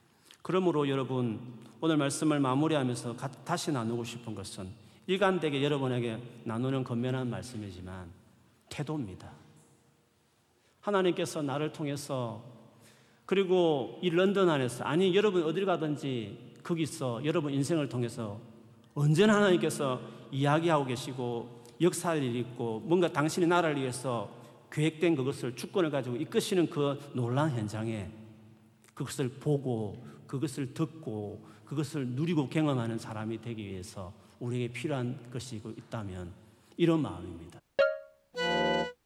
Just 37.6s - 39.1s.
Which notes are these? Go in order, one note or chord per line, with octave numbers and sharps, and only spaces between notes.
C#5 D#5 F6
D#2 F3 B4